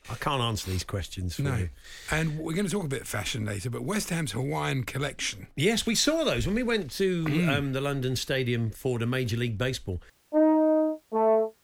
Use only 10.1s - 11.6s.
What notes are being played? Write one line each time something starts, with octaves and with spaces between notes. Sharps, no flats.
D#4
A3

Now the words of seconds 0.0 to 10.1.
I can't answer these questions for No. you. And we're going to talk a bit fashion later, but West Ham's Hawaiian collection. Yes, we saw those when we went to Mm. um, the London Stadium for the Major League Baseball.